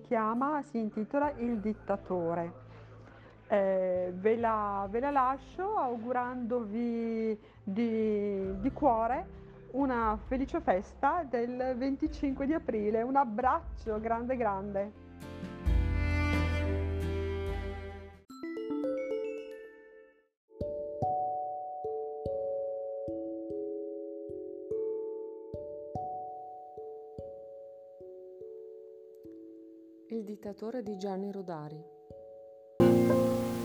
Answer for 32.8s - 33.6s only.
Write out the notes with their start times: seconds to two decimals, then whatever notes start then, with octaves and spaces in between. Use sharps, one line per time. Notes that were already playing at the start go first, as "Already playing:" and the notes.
Already playing: A#2 F3 C4 C5
33.10 C5